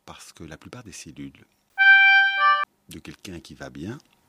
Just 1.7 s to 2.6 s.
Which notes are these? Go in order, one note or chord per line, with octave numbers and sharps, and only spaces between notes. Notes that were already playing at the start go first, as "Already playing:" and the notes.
G5
D5